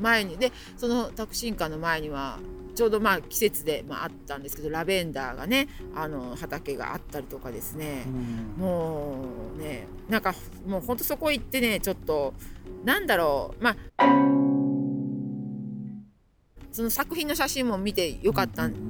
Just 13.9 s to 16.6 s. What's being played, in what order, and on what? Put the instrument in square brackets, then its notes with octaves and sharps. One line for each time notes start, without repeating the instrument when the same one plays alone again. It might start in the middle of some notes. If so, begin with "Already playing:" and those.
[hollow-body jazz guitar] C#2 B2 C#4 C5 C#5 B5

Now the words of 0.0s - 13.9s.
前にでそのタクシーカーの前にはちょうどまあ季節で、まあ、あったんですけどラベンダーがねあの畑があったりとかですね、うん。もうねなんかもうほんとそこ行ってねちょっとなんだろうまあ